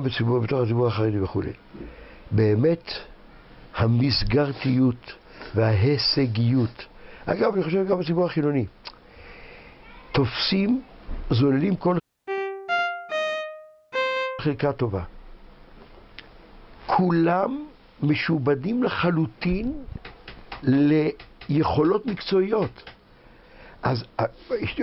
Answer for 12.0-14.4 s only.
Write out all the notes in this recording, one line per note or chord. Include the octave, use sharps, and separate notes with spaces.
G4
F5
D#5
C5